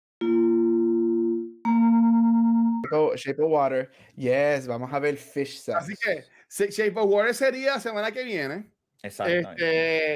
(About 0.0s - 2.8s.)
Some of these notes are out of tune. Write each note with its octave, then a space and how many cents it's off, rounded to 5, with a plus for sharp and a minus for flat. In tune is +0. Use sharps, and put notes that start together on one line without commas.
A#3 +0 F4 -35
A#3 -25 A#5 -5